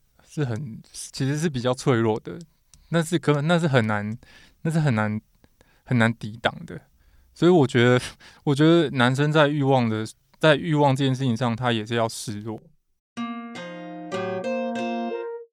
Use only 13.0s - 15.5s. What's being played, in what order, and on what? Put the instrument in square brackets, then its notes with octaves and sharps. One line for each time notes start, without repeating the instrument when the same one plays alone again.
[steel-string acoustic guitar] A#3
F3 D#4 F5
[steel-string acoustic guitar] A2 G4 [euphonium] F#3
[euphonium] A#3 [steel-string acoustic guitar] C5
[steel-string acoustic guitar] F4 C5
[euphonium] A#4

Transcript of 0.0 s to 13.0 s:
是很，其实是比较脆弱的。那是可那是很难，那是很难很难抵挡的。所以我觉得，我觉得男生在欲望的在欲望这件事情上，他也是要示弱。